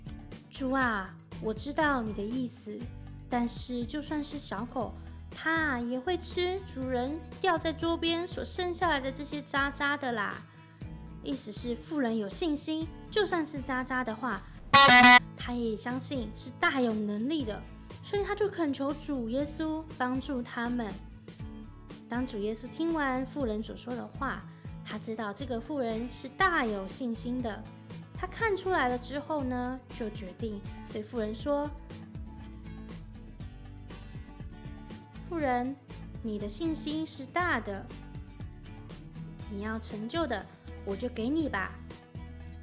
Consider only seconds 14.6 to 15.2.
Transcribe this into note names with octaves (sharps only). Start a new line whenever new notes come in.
C#4
B3
B3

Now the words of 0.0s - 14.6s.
：“主啊，我知道你的意思，但是就算是小狗，它也会吃主人掉在桌边所剩下来的这些渣渣的啦。”意思是妇人有信心，就算是渣渣的话，